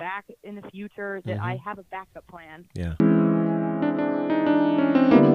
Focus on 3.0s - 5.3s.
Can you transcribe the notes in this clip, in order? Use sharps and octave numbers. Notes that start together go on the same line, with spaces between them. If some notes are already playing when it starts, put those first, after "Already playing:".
Already playing: E3 G#3 C4 C#4 E4
D4
D4
D#4
D4
C#4
C4
D3 G3 A#3 B3 E4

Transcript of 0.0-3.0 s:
back in the future. That I Mhm. have a backup plan, Yeah.